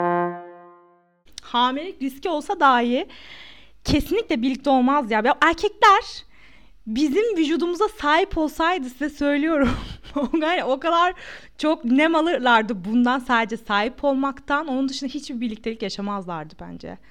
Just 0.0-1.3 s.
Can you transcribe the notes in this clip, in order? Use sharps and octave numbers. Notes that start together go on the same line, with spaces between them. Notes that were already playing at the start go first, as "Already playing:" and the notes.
Already playing: F3